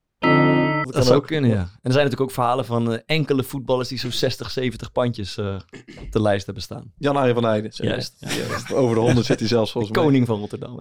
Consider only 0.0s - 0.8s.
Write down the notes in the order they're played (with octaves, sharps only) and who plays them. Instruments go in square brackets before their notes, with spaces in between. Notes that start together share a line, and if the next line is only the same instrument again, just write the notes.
[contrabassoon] F2 [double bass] D3 [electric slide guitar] D#4 [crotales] E6 B6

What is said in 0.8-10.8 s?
Dat, dat zou ook kunnen, ja. En er zijn natuurlijk ook verhalen van uh, enkele voetballers die zo'n 60, 70 pandjes uh, op de lijst hebben staan. Jan-Arie van Heijden. Juist. Ja. Over de 100 zit hij zelfs volgens mij. Koning van Rotterdam.